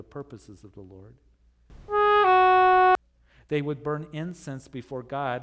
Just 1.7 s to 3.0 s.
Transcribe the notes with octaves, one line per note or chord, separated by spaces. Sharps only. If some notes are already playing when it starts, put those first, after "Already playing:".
G#4
F#4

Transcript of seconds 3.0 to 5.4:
They would burn incense before God.